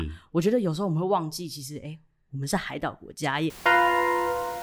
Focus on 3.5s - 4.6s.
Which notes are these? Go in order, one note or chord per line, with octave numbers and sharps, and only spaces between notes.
F4 B4 F5 A#5 C6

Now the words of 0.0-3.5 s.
是，我觉得有时候我们会忘记，其实哎，我们是海岛国家耶。